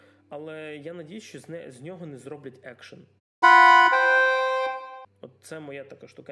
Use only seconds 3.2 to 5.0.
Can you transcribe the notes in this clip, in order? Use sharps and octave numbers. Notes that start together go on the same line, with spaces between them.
F4 F#5 B5
C5 G5